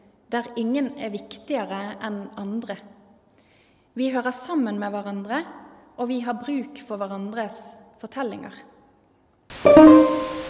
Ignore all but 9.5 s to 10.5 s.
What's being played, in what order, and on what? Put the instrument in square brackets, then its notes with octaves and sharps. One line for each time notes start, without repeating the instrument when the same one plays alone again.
[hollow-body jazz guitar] D5
D#4
C5